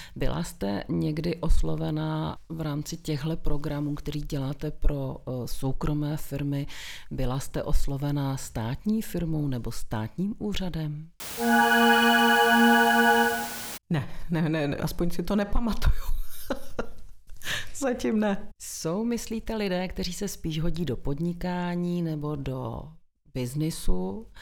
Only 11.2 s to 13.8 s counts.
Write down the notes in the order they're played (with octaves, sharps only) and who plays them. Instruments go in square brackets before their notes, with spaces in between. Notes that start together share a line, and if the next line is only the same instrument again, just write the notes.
[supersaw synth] A#3 G#5 F#6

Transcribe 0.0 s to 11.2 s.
byla jste někdy oslovená v rámci těchto programů, který děláte pro e, soukromé firmy, byla jste oslovená státní firmou nebo státním úřadem?